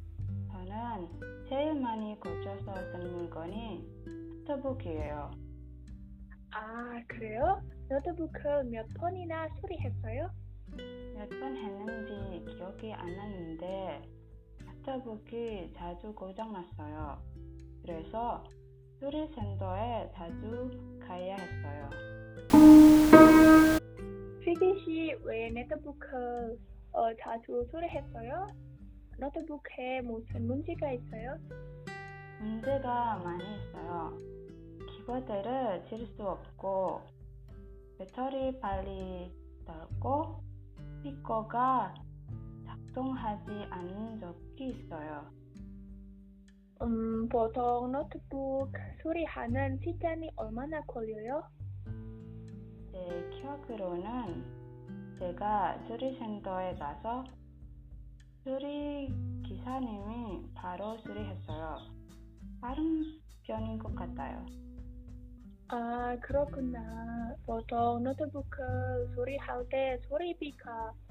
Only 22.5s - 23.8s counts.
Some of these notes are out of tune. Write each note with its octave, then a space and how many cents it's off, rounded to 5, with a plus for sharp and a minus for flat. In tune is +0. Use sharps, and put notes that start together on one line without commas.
D#4 -25
D#4 +20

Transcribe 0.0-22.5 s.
저는 제일 많이 고쳐서 쓴 물건이 노트북이에요. 아, 그래요? 노트북을 몇 번이나 수리했어요? 몇 번 했는지 기억이 안 나는데 노트북이 자주 고장났어요. 그래서 수리센터에 자주 가야 했어요.